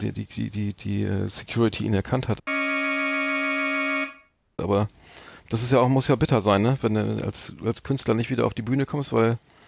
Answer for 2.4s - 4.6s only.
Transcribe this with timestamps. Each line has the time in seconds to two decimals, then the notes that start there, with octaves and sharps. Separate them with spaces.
2.47 C#4 D#5 C#6 D6 F6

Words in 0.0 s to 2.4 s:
die, die, die, die, die äh, Security ihn erkannt hat.